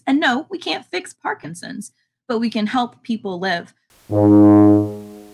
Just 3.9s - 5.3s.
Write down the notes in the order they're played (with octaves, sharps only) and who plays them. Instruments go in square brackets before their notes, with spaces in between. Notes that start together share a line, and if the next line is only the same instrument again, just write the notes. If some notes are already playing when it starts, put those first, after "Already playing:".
[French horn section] G#2